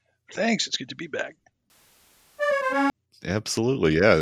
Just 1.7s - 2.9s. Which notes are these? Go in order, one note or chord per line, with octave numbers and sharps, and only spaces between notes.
D5
C#5
C5
C#4 C#5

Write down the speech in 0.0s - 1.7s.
Thanks. It's good to be back.